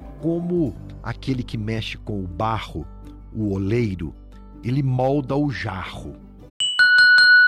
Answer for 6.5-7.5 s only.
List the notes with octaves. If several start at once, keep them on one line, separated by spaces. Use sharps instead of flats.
F#7
F#6
F#6
F#6